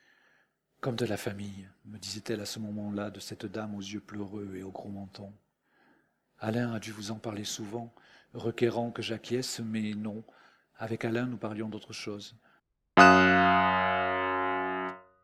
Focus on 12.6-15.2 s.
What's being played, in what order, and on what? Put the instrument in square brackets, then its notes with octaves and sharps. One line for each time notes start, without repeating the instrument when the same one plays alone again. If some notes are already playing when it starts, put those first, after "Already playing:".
[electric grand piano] F#2 F5 D#6 F#6 E7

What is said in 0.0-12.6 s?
Comme de la famille, me disait-elle à ce moment-là de cette dame aux yeux pleureux et au gros menton. Alain a dû vous en parler souvent, requérant que j'acquiesce, mais non. Avec Alain, nous parlions d'autre chose.